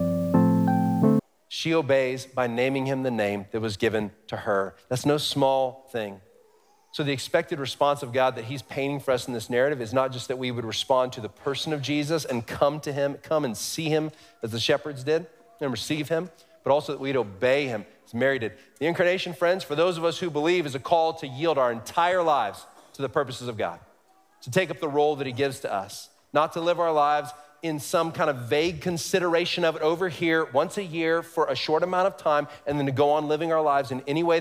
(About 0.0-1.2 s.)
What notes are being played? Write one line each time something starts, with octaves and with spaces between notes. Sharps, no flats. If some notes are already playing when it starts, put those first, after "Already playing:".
Already playing: G2 F3 C4 D5
A2 F3 A3 C4 A5
G5
D3 A3 C4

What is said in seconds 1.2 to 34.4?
she obeys by naming him the name that was given to her. That's no small thing. So, the expected response of God that He's painting for us in this narrative is not just that we would respond to the person of Jesus and come to Him, come and see Him as the shepherds did and receive Him, but also that we'd obey Him as Mary did. The incarnation, friends, for those of us who believe, is a call to yield our entire lives to the purposes of God, to take up the role that He gives to us, not to live our lives in some kind of vague consideration of it over here once a year for a short amount of time and then to go on living our lives in any way